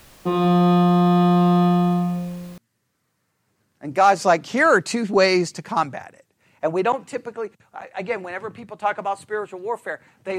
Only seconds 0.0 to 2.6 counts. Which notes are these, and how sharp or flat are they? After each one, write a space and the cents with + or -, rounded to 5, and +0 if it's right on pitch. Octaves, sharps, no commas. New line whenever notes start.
F3 +20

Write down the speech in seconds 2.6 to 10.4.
And God's like, here are two ways to combat it. And we don't typically, again, whenever people talk about spiritual warfare, they